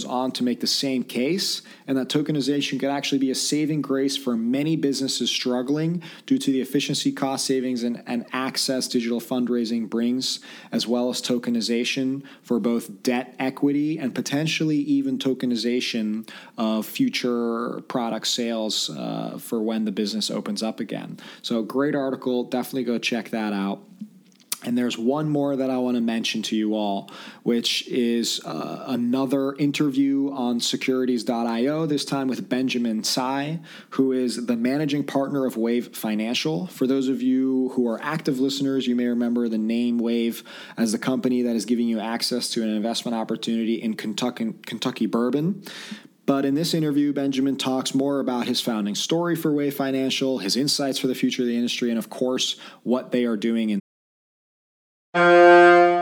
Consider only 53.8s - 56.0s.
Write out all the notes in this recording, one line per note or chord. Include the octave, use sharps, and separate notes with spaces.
F3